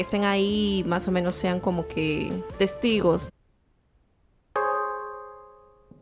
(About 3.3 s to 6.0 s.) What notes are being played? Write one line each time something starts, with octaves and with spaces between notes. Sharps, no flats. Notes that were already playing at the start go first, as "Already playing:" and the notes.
G#4 C5 C#5